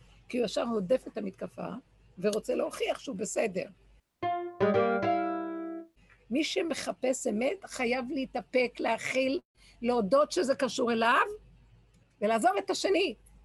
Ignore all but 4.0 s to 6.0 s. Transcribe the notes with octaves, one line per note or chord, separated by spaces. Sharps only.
F4
G3 G#3
G3 A#3
E4 F5